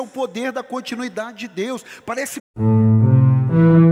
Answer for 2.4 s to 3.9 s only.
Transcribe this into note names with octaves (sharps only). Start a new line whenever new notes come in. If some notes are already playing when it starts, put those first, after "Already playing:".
A2
C3
E3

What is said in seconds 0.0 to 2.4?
o poder da continuidade de Deus. Parece